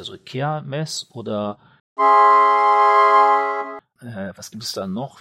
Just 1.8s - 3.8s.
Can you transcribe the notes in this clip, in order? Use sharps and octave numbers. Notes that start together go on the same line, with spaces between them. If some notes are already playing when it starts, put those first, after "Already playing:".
C#4 G#4 E5 C6